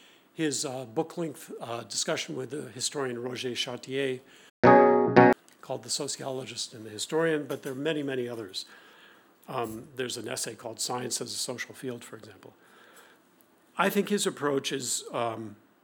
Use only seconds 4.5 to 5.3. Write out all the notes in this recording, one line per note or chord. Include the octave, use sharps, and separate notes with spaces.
B2 F#3 C#4 G#4
B2 F#3 C#4